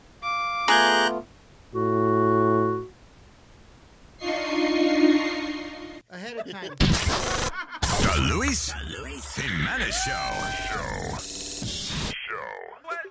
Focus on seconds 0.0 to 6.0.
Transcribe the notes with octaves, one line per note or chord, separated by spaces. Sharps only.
F5 D6
A3 B3 F4 G#4 A#5 F#6 G6
A2 F#4
D4 D#4 F4 D#5 C#6 C7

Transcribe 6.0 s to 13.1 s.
ahead of time. The Luis Jimenez Show.